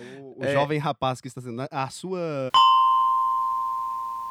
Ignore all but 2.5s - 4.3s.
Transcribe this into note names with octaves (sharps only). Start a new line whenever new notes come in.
A#5 C6